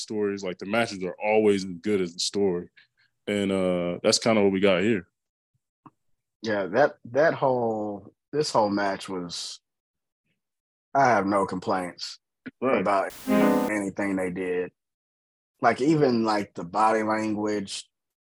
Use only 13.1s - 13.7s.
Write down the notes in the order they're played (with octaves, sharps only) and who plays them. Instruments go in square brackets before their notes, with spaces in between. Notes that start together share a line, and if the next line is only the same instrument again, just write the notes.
[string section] F3 G#3 C4
[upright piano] B3 D4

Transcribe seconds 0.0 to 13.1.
stories, like the matches are always as good as the story, and uh that's kind of what we got here. Yeah, that that whole this whole match was. I have no complaints right. about